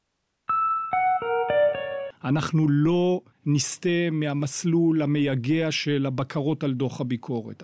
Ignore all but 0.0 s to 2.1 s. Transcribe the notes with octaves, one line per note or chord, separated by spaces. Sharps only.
E6
F#5
A#4
D5
C#5